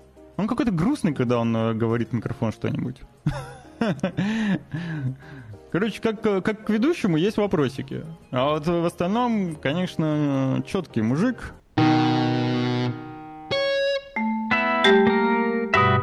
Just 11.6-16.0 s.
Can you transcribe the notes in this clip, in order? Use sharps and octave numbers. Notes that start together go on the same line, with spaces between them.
B2 D#3
C#5
A3
B3 E4 E5
G3 A3 G4
A#3 A#4
G2 B2 G3 F#4 E5